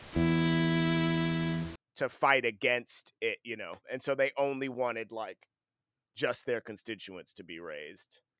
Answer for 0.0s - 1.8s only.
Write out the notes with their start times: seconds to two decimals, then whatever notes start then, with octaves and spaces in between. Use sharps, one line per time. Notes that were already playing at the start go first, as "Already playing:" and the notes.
0.16 E2 E4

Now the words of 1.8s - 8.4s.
to fight against it, you know. And so they only wanted like just their constituents to be raised,